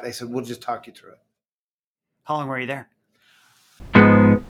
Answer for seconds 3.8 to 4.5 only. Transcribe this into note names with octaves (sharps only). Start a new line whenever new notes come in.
G#2 F3 G#3 B3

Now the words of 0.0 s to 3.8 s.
They said, "We'll just talk you through it." How long were you there?